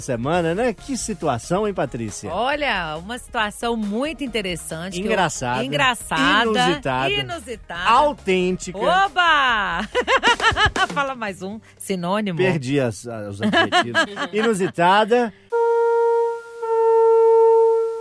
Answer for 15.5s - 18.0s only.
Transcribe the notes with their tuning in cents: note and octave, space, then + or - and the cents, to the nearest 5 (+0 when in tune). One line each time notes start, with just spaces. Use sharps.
A#4 -5
A#4 -45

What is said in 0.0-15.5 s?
semana, né? Que situação, hein, Patrícia? Olha, uma situação muito interessante. que eu- Engraçada. engraçada. Inusitada. Inusitada. Autêntica. Oba! Fala mais um sinônimo. Perdi as- os adjetivos. Inusitada,